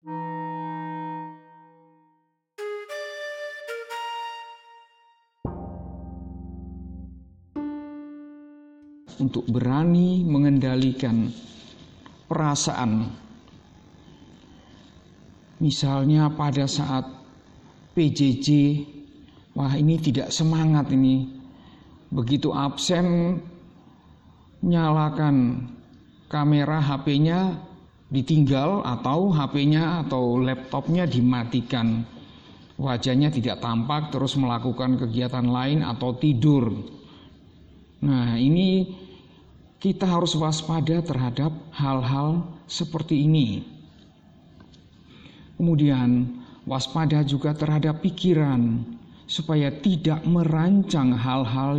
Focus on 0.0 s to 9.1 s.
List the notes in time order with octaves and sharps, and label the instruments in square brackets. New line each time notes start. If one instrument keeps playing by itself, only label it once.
[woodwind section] E3 D#4
[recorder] G#4
D5
A#4
A#5
[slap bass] C2 F2 C3 F3
[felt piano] D4